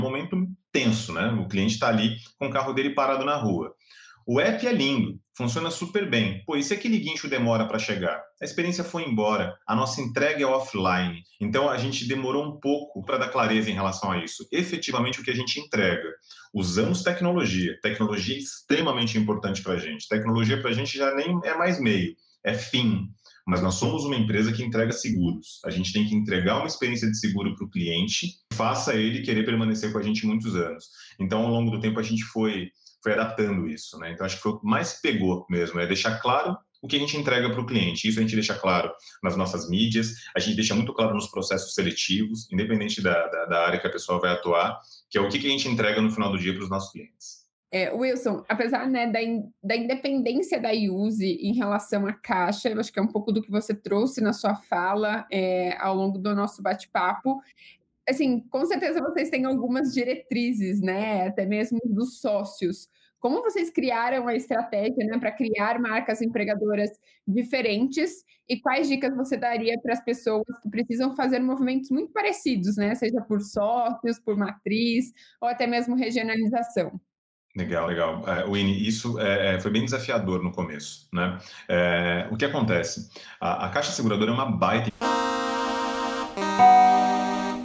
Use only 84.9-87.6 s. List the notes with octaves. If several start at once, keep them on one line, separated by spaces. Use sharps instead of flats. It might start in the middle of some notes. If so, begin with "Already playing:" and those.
A#3 C4 D#4
G3 D#4
B3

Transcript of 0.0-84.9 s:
momento tenso, né? O cliente está ali com o carro dele parado na rua. O app é lindo, funciona super bem. Pô, e se aquele guincho demora para chegar? A experiência foi embora, a nossa entrega é offline. Então a gente demorou um pouco para dar clareza em relação a isso. Efetivamente, o que a gente entrega? Usamos tecnologia. Tecnologia é extremamente importante para a gente. Tecnologia para a gente já nem é mais meio, é fim. Mas nós somos uma empresa que entrega seguros. A gente tem que entregar uma experiência de seguro para o cliente, faça ele querer permanecer com a gente muitos anos. Então, ao longo do tempo, a gente foi foi adaptando isso, né? Então acho que foi o que mais pegou mesmo, é deixar claro o que a gente entrega para o cliente. Isso a gente deixa claro nas nossas mídias, a gente deixa muito claro nos processos seletivos, independente da, da, da área que a pessoa vai atuar, que é o que, que a gente entrega no final do dia para os nossos clientes. É, Wilson, apesar né, da, in, da independência da Use em relação à caixa, eu acho que é um pouco do que você trouxe na sua fala é, ao longo do nosso bate-papo assim, com certeza vocês têm algumas diretrizes, né? Até mesmo dos sócios. Como vocês criaram a estratégia né, para criar marcas empregadoras diferentes e quais dicas você daria para as pessoas que precisam fazer movimentos muito parecidos, né? Seja por sócios, por matriz ou até mesmo regionalização? Legal, legal. Uh, Winnie, isso é, é, foi bem desafiador no começo, né? É, o que acontece? A, a Caixa Seguradora é uma baita